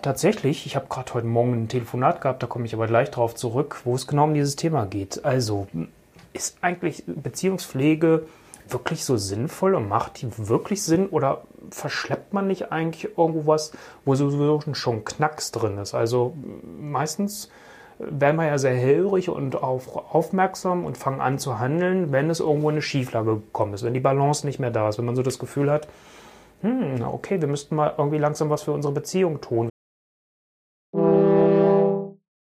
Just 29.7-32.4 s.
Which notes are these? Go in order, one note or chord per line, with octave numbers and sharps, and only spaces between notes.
E3 G3